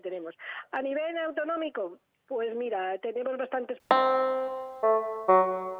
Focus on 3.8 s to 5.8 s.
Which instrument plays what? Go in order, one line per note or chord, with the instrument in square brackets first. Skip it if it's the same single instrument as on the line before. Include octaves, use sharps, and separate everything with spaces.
[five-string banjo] C4
[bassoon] A3
F#3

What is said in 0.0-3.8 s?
tenemos. A nivel autonómico, pues mira, tenemos bastantes